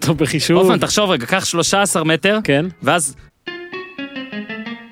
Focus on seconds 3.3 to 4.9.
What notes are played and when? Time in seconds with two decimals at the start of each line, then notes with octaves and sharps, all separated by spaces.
3.48 F4
3.73 F#4
3.99 C#4
4.16 C4
4.32 G#3
4.49 A3
4.66 A#3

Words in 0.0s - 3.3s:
טוב בחישוב. הופמן, תחשוב רגע, קח 13 מטר, כן. ואז